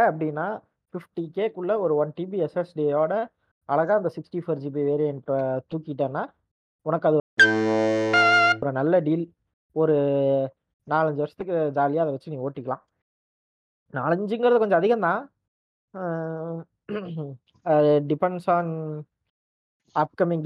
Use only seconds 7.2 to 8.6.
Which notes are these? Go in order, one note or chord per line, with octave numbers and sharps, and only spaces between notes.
A2 G6
F5